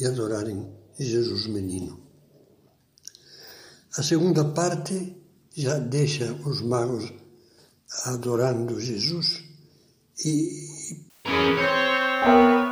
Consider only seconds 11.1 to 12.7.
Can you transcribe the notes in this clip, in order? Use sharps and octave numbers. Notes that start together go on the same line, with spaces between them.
E3 C#4 G#4 A#4
C4 C5 C#5
B3 A#4 E5 G5